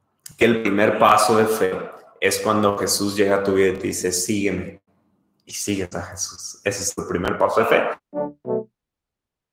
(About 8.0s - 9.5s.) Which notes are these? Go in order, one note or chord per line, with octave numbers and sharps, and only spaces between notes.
D2 D3 F#3 D4
B2 F#3 A3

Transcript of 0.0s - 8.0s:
que el primer paso de fe es cuando Jesús llega a tu vida y te dice, sígueme, y sigues a Jesús. Ese es el primer paso de fe.